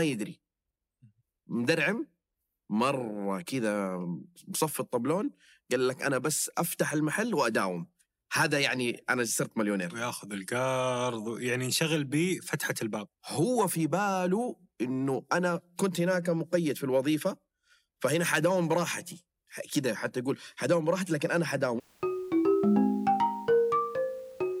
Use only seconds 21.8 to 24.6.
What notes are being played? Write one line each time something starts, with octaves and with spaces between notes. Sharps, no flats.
F#4
E4
G4
G#3
C4
G5
A#5
A#4
D6
C5
F#4